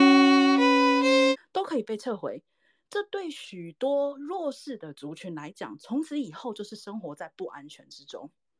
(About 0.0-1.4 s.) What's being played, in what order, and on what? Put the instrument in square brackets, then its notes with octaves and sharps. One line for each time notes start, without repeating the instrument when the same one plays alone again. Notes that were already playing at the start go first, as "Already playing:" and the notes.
Already playing: [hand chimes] C#4 [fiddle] F#4
[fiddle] B4
C5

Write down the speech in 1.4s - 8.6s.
都可以被撤回。这对许多弱势的族群来讲，从此以后就是生活在不安全之中。